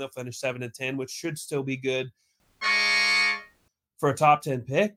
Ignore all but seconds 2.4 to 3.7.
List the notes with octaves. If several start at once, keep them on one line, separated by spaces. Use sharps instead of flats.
G#3 A4 D5 D#5 F5 C#6